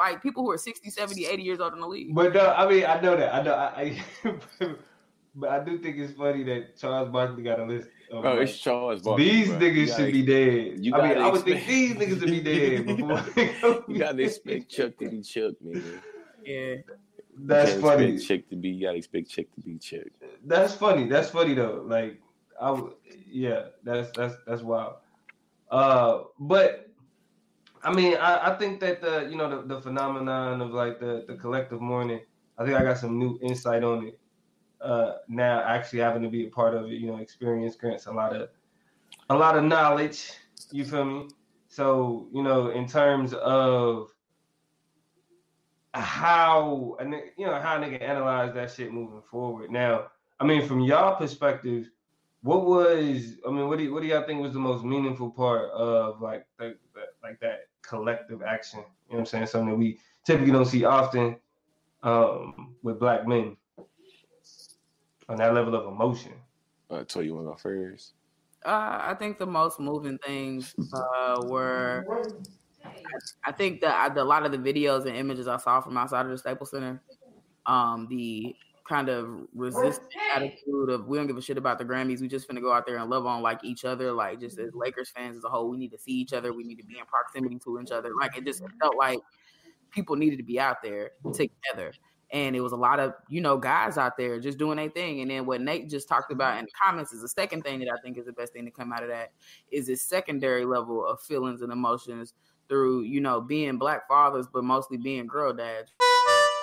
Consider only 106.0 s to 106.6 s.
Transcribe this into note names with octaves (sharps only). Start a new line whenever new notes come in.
B4
D5